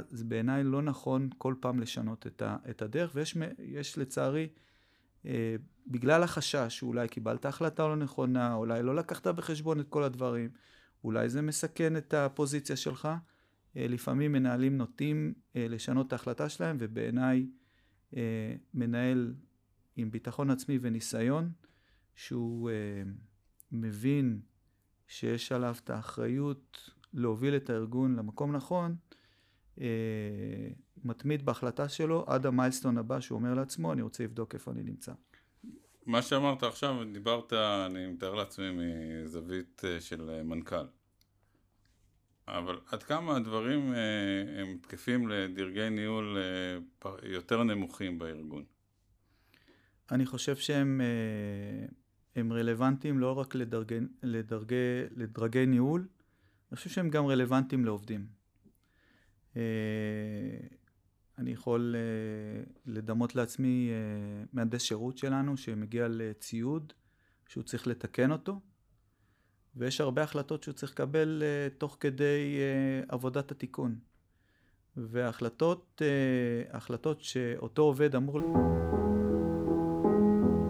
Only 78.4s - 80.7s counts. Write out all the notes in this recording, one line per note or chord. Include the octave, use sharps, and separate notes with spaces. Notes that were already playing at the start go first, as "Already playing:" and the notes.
Already playing: E3
E2
G#3
E3
E3
G#3
E2